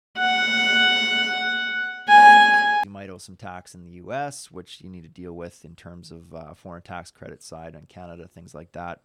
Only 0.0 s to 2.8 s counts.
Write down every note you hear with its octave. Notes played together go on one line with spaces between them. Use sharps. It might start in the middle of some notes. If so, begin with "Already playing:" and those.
F#5
G#5